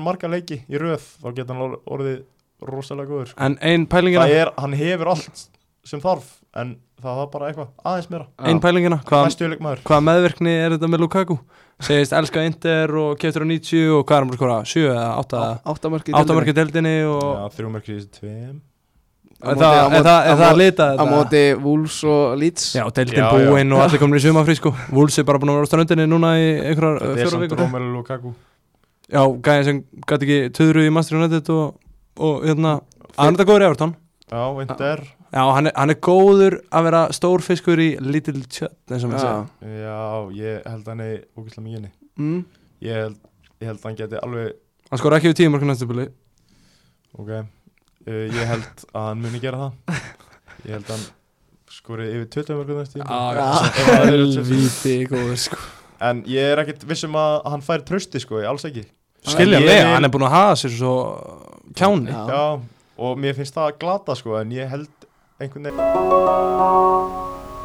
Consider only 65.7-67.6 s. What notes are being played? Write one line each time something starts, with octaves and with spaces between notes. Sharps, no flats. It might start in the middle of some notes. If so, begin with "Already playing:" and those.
Already playing: C#4 G#4 B4
E5
F#3 E5
C#5
F#3 D#5
F#3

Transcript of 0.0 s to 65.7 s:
marga leiki í röð þá geta hann or- orðið rosalega góður sko. En ein pælingina það er, hann hefur allt sem þarf en það var bara eitthvað aðeins meira. Ein pælingina, hvað, hvað meðvirkni er þetta með Lukaku? Segist elska Inter og keftur á 90 og hvað er hann bara skora? 7 eða 8 eða Áttamörki 8 markið deildinni og Já, þrjú mörkir í þessu tveim. Er það, er það, er það að lita Á þetta? móti Wolves og Leeds. Já, já. búinn og allir komin í sumafrí sko. Wolves er bara búin að vera á ströndinni núna í einhverjar uh, Þetta er fjóra samt vikur. Romelu Lukaku. Já, gæðin sem gæti ekki töðru í Master United og, og hérna Hann er þetta góður í Evertón Já, Inter Já, hann er, hann er góður að vera stór fiskur í Little Chut eins og maður segja. Já, ég held hann er ógæslega mikið inni. Mm. Ég held, ég held hann geti alveg Hann skor ekki við tíu mörgum næstu bili. Ok. Uh, Ég held að hann muni gera það. Ég held að hann skori yfir 20 mörgum næst tíma Já, helvíti góður sko. En ég er ekkert vissum að hann fær trösti sko, ég alls ekki. Skiljanlega, Ég hann er búin að hafa sér svo kjáni. Já. Já, og mér finnst það glata sko En ég held einhvern